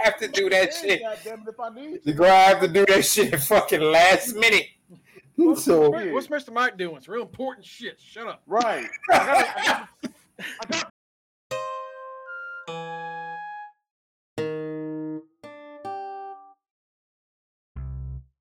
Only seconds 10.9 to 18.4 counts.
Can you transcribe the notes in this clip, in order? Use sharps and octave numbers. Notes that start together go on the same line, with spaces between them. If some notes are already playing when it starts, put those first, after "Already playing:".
C5 D#5
F6
E3 G#5
D#3
D4
G4
C2